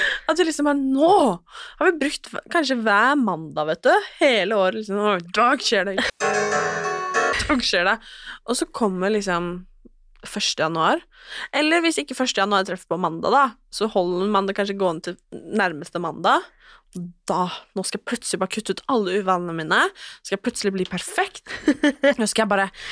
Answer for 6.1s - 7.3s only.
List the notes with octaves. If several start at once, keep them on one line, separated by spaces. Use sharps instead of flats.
D3 D#3 G#3 D4 C6 D#6
G#2 C5 F#5 G#5
E2 D3 G#4 D5
F#4
A#3 C#4 D#4 F4 F#4 A4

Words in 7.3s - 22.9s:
dag skjer det. Og så kommer liksom 1. januar. Eller hvis ikke 1. januar treffer på mandag, da, så holder man det kanskje gående til nærmeste mandag. Da, Nå skal jeg plutselig bare kutte ut alle uvanene mine. Skal jeg plutselig bli perfekt. Nå skal jeg bare